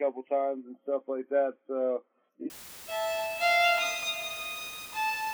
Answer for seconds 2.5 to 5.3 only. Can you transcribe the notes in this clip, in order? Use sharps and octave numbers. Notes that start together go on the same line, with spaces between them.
E5 A5
E5 F5
D#6
D#6
A5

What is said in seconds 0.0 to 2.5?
couple times and stuff like that. So, you